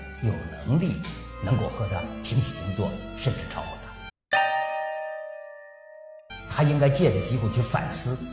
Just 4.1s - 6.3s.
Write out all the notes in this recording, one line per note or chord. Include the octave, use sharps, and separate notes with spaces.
D5 D#5 G5 A#5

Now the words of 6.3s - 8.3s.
他应该借着机会去反思，